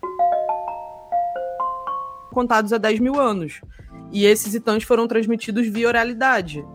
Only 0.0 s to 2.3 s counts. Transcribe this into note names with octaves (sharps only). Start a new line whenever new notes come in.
F#4
F5
D#5
A5
A#5
F5
C5
C6
C#6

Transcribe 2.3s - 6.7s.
contados há 10 mil anos. E esses itãs foram transmitidos via oralidade.